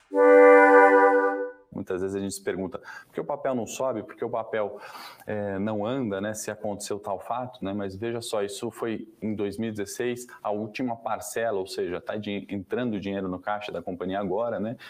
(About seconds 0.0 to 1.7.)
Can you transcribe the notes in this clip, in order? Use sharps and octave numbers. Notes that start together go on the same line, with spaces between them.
D4 G4 B4